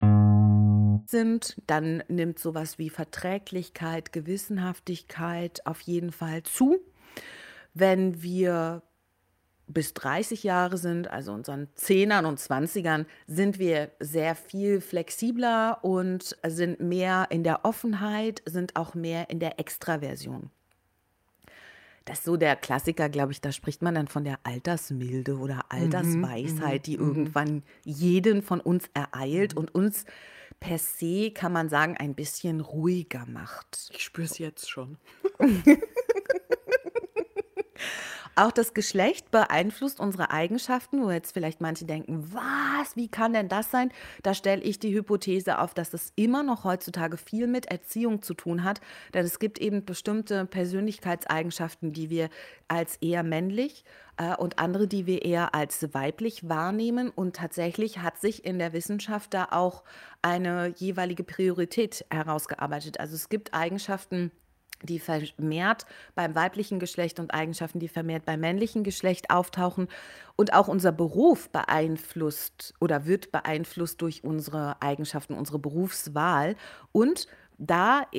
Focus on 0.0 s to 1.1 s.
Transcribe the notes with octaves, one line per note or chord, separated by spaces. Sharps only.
G#2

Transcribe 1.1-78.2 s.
sind, dann nimmt sowas wie Verträglichkeit, Gewissenhaftigkeit auf jeden Fall zu. Wenn wir bis 30 Jahre sind, also unseren Zehnern und Zwanzigern, sind wir sehr viel flexibler und sind mehr in der Offenheit, sind auch mehr in der Extraversion. Das ist so der Klassiker, glaube ich, da spricht man dann von der Altersmilde oder mhm, Altersweisheit, die mhm, mhm. irgendwann jeden von uns ereilt und uns per se, kann man sagen, ein bisschen ruhiger macht. Ich spüre es jetzt schon. Auch das Geschlecht beeinflusst unsere Eigenschaften, wo jetzt vielleicht manche denken, was, wie kann denn das sein? Da stelle ich die Hypothese auf, dass das immer noch heutzutage viel mit Erziehung zu tun hat, denn es gibt eben bestimmte Persönlichkeitseigenschaften, die wir als eher männlich äh, und andere, die wir eher als weiblich wahrnehmen. Und tatsächlich hat sich in der Wissenschaft da auch eine jeweilige Priorität herausgearbeitet. Also es gibt Eigenschaften, die vermehrt beim weiblichen Geschlecht und Eigenschaften, die vermehrt beim männlichen Geschlecht auftauchen. Und auch unser Beruf beeinflusst oder wird beeinflusst durch unsere Eigenschaften, unsere Berufswahl. Und da